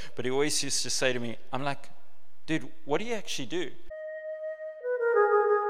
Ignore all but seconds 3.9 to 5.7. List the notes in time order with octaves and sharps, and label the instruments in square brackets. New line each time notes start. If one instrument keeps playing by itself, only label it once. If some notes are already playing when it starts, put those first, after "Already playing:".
Already playing: [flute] D#5
B4
A#4
G#4
G#4
G#4